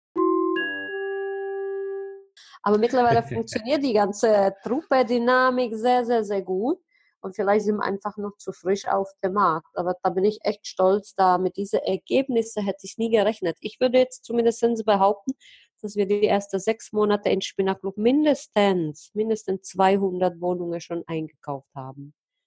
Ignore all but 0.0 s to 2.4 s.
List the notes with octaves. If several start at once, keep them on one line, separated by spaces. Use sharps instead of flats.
E4 F#4 C6
G2 G#6 F7
G4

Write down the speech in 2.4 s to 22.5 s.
Aber mittlerweile funktioniert die ganze Truppe-Dynamik sehr, sehr, sehr gut. Und vielleicht sind wir einfach noch zu frisch auf dem Markt. Aber da bin ich echt stolz, da mit diesen Ergebnissen hätte ich nie gerechnet. Ich würde jetzt zumindest behaupten, dass wir die ersten sechs Monate in Spinnerclub mindestens, mindestens 200 Wohnungen schon eingekauft haben.